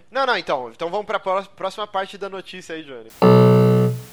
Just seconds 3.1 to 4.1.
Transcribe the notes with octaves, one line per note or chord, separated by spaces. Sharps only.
B1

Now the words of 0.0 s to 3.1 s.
Não, não, então. Então vamos pra pró- próxima parte da notícia aí, Johnny.